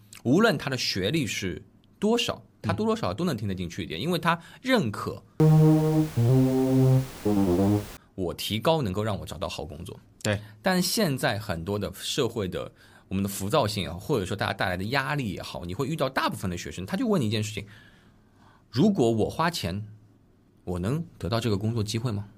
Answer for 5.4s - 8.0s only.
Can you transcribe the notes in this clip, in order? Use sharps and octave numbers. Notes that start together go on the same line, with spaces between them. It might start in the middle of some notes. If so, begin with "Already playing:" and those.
Already playing: D#3
A#2
C3
G#2
G2
F2
G2
G#2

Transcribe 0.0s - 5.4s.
无论他的学历是多少，他多多少少都能听得进去一点，因为他认可